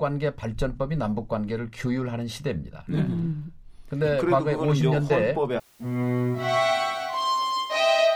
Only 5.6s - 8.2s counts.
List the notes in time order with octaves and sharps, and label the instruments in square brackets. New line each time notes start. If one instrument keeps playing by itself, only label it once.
[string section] B2
E5 F#5 G5 C#6
C6
D#5 E5 G5